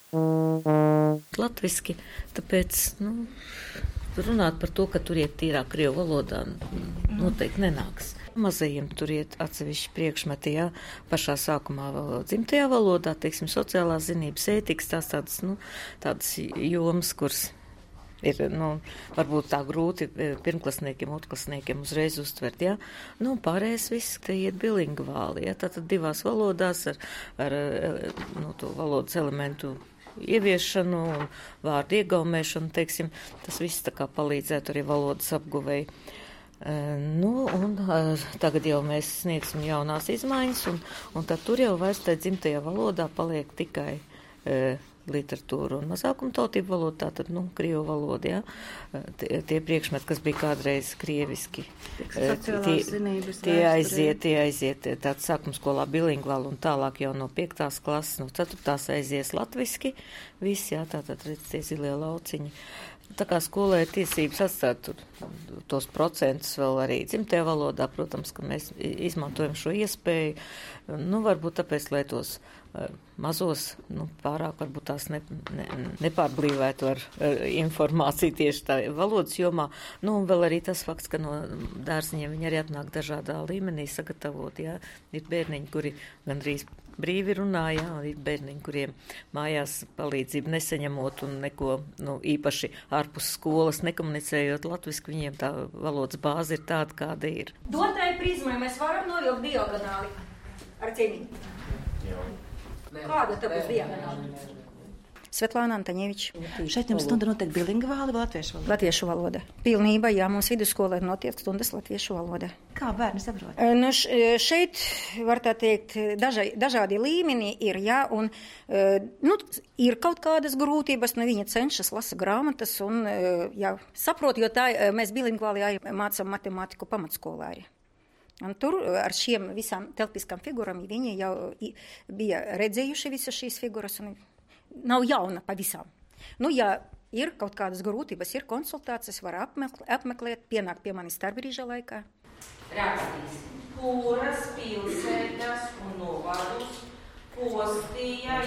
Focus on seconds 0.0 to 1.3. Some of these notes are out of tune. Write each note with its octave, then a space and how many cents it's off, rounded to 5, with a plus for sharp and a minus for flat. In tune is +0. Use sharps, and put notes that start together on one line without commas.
D#3 +45
D#3 -30